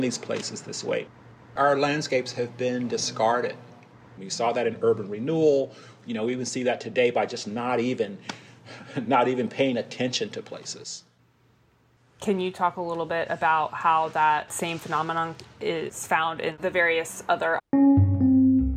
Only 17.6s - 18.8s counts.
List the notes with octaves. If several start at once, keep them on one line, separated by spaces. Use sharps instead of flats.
C#4
G2
C4
C2